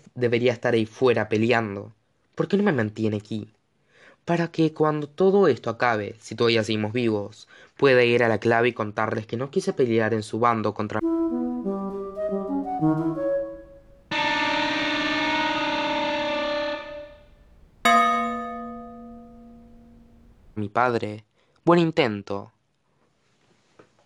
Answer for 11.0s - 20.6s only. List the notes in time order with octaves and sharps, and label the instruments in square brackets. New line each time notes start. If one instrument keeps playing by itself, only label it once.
[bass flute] E4
B3
G3
G4
D#5
G3
C#4
F#5
D#3
E4
C#5
[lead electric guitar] D4 D#4
[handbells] A#3 B4 F5 D#6 A6 C#7